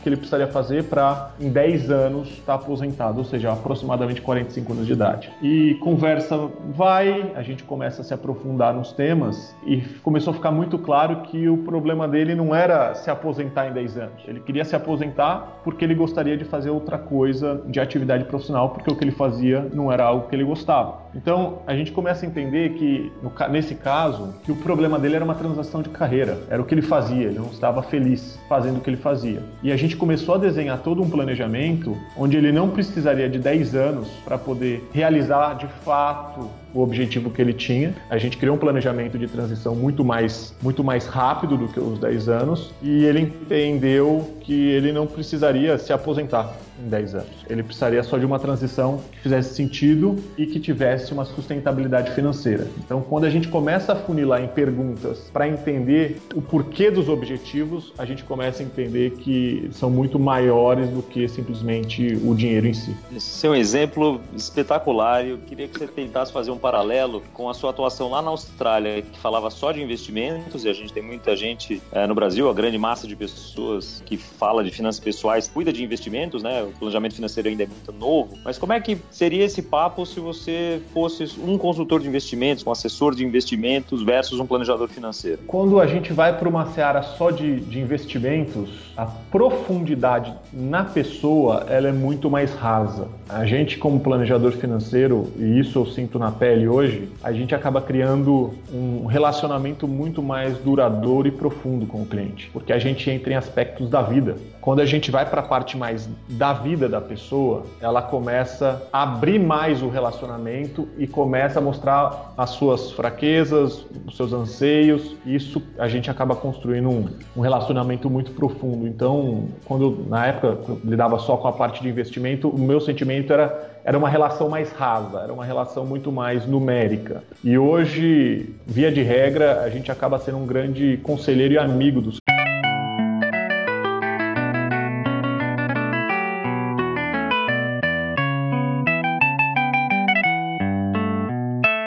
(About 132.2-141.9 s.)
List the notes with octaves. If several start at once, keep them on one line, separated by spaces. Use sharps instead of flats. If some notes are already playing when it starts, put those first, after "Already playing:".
C#3 F#5
D5
E5
A2 F#5
A3
D5
F#3 E5
D5
A2 B4
G4
A3 G4
E4
B2 D4
E4
A3 F#4
B2 C#4
C#4
B2 D4
D4
C#4
A3 D4
E4
F#3 G4
B2
E2 F#4
D4
A3 C#4
B4
B2 D5
E2 D5
C#3 C#5
B3
E3 E5
G5
C#3 A5
A5
B3 G5
G5
G3 G5
F#5
E5
E3 F#5
G2
A3
B2
A3 E5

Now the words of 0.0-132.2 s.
que ele precisaria fazer para em 10 anos estar tá aposentado, ou seja, aproximadamente 45 anos de idade. E conversa vai, a gente começa a se aprofundar nos temas e começou a ficar muito claro que o problema dele não era se aposentar em 10 anos. Ele queria se aposentar porque ele gostaria de fazer outra coisa de atividade profissional, porque o que ele fazia não era algo que ele gostava. Então a gente começa a entender que, nesse caso, que o problema dele era uma transação de carreira, era o que ele fazia, ele não estava feliz fazendo o que ele fazia. E a gente começou a desenhar todo um planejamento onde ele não precisaria de 10 anos para poder realizar de fato o objetivo que ele tinha. A gente criou um planejamento de transição muito mais, muito mais rápido do que os 10 anos e ele entendeu que ele não precisaria se aposentar em 10 anos. Ele precisaria só de uma transição que fizesse sentido e que tivesse uma sustentabilidade financeira. Então, quando a gente começa a funilar em perguntas para entender o porquê dos objetivos, a gente começa a entender que são muito maiores do que simplesmente o dinheiro em si. Esse é um exemplo espetacular. Eu queria que você tentasse fazer um paralelo com a sua atuação lá na Austrália, que falava só de investimentos, e a gente tem muita gente é, no Brasil, a grande massa de pessoas que fala de finanças pessoais, cuida de investimentos, né? O planejamento financeiro ainda é muito novo. Mas como é que seria esse papo se você fosse um consultor de investimentos, um assessor de investimentos versus um planejador financeiro? Quando a gente vai para uma seara só de, de investimentos, a profundidade na pessoa ela é muito mais rasa. A gente, como planejador financeiro, e isso eu sinto na pele hoje, a gente acaba criando um relacionamento muito mais duradouro e profundo com o cliente, porque a gente entra em aspectos da vida. Quando a gente vai para a parte mais da vida da pessoa, ela começa a abrir mais o relacionamento e começa a mostrar as suas fraquezas, os seus anseios. Isso a gente acaba construindo um, um relacionamento muito profundo. Então, quando na época eu lidava só com a parte de investimento, o meu sentimento era era uma relação mais rasa, era uma relação muito mais numérica. E hoje, via de regra, a gente acaba sendo um grande conselheiro e amigo dos